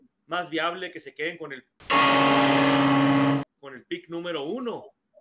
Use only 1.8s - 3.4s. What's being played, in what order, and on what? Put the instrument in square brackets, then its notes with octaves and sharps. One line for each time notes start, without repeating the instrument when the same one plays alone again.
[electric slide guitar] C#3 D4 G#4 A#4 C#5